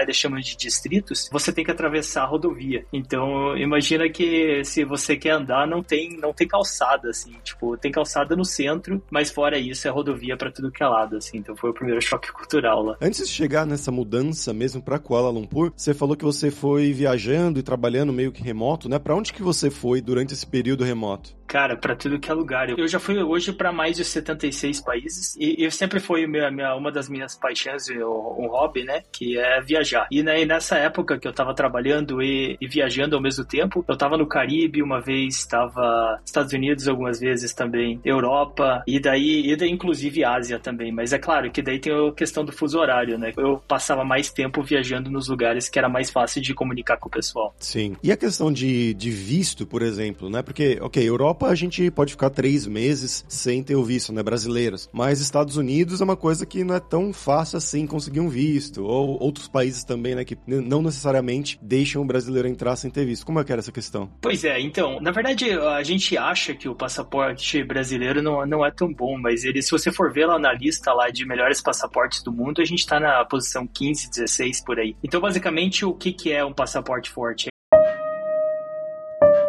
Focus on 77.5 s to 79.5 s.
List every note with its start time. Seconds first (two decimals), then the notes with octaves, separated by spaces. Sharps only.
77.72 D#5
79.22 D5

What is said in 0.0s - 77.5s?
eles chamam de distritos, você tem que atravessar a rodovia. Então, imagina que se você quer andar, não tem, não tem calçada, assim, tipo, tem calçada no centro, mas fora isso é rodovia para tudo que é lado, assim. Então foi o primeiro choque cultural lá. Antes de chegar nessa mudança mesmo para Kuala Lumpur, você falou que você foi viajando e trabalhando meio que remoto, né? Para onde que você foi durante esse período remoto? Cara, para tudo que é lugar. Eu já fui hoje para mais de 76 países e, e sempre foi minha, minha, uma das minhas paixões, um hobby, né? Que é viajar. E né, nessa época que eu tava trabalhando e, e, viajando ao mesmo tempo, eu tava no Caribe uma vez, tava Estados Unidos algumas vezes também, Europa e daí, e daí inclusive Ásia também. Mas é claro que daí tem a questão do fuso horário, né? Eu passava mais tempo viajando nos lugares que era mais fácil de comunicar com o pessoal. Sim. E a questão de, de visto, por exemplo, né? Porque, ok, Europa Europa a gente pode ficar três meses sem ter o visto, né, brasileiros. Mas Estados Unidos é uma coisa que não é tão fácil assim conseguir um visto. Ou outros países também, né, que não necessariamente deixam o brasileiro entrar sem ter visto. Como é que era essa questão? Pois é, então, na verdade, a gente acha que o passaporte brasileiro não, não é tão bom, mas ele, se você for ver lá na lista lá de melhores passaportes do mundo, a gente tá na posição 15, 16 por aí. Então, basicamente, o que, que é um passaporte forte?